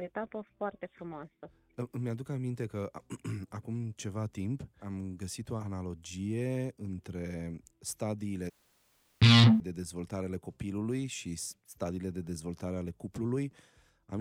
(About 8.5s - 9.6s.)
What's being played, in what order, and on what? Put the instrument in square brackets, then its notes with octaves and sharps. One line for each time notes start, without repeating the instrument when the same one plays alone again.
[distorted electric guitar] A#2